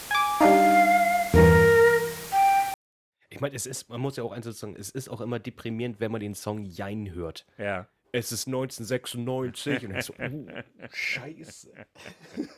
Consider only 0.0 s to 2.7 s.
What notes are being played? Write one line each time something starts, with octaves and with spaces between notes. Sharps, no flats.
G#5 D6
G3 D4 D#4 F5
E2 G2 E3 A#4
G5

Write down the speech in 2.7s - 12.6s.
Ich meine, es ist, man muss ja auch eins sagen, es ist auch immer deprimierend, wenn man den Song Jein hört. Ja. Es ist 1996 und ich so, oh, scheiße.